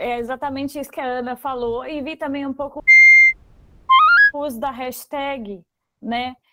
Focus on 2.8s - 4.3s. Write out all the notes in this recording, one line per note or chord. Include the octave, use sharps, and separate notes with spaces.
C7
C6
D#6
F6
G#6